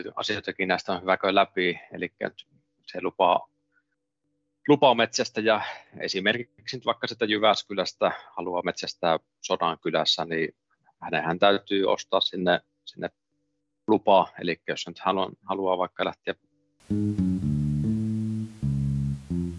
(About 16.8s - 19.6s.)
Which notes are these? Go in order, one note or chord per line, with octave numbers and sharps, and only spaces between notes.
G#2
F#2
D2
A2
C#2
F2